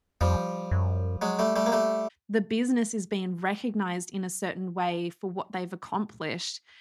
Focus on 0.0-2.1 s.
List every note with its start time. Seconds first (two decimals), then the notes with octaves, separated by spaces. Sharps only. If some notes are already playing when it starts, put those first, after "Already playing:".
0.21 F2 F3 G3
0.71 F#2
1.22 F#3 G#3
1.39 G3 A3
1.56 G3 A3
1.66 A#3
1.72 G3 A3